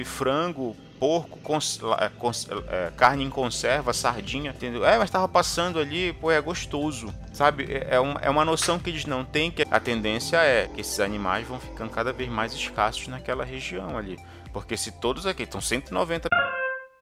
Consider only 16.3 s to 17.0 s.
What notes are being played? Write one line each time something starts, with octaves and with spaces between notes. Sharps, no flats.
F5
C#5
C5